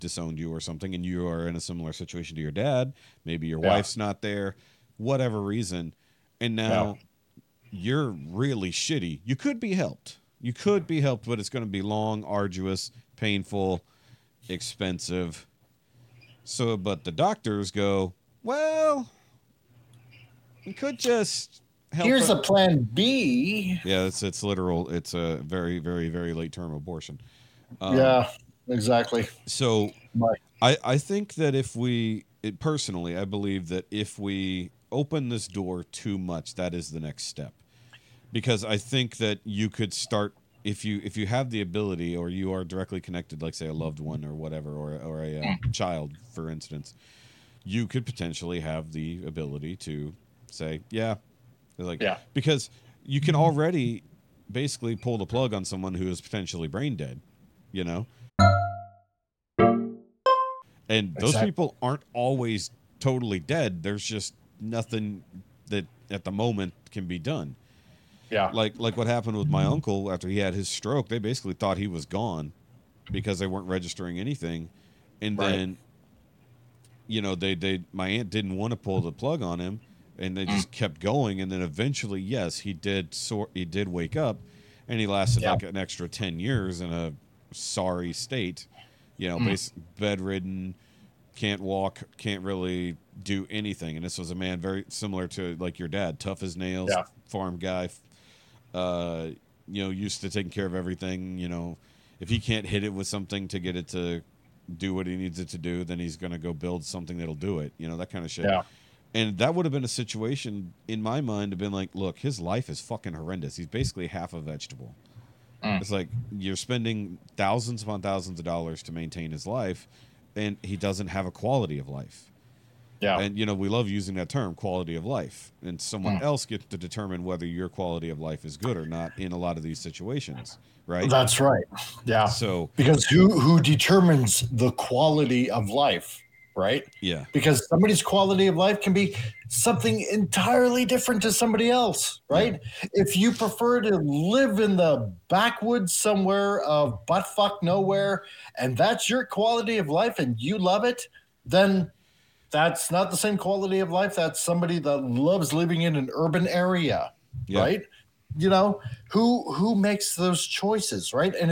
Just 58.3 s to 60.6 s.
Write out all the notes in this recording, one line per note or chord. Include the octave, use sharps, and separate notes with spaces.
G2 E5 F5
A#2 G3 A3
C5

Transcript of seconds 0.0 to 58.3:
disowned you or something and you are in a similar situation to your dad, maybe your Yeah. wife's not there, whatever reason, and now you're really shitty. You could be helped. You could be helped, but it's going to be long, arduous, painful, expensive. So, but the doctors go, well, we could just help. Here's her." a plan B. yeah, it's it's literal. It's a very, very, very late term abortion. Um, yeah. exactly. So Right. I, I think that if we it, personally, I believe that if we open this door too much, that is the next step. Because I think that you could start if you if you have the ability or you are directly connected, like say a loved one or whatever, or or a uh, child, for instance, you could potentially have the ability to say, yeah, like Yeah. because you can already basically pull the plug on someone who is potentially brain dead, you know,